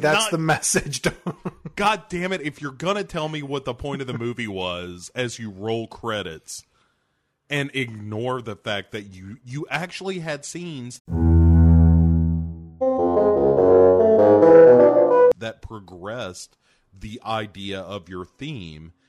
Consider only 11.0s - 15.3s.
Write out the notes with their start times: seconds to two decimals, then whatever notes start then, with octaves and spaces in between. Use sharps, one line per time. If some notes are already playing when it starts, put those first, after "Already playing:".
11.11 E2
12.81 C4
12.98 F2
13.16 G#3
13.36 C#2
13.57 F#2
13.99 A3
14.18 G#2
14.41 E3
14.66 B2
14.79 D4
14.95 F3
15.10 B4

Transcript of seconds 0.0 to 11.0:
That's not, the message. God damn it! If you're gonna tell me what the point of the movie was as you roll credits, and ignore the fact that you you actually had scenes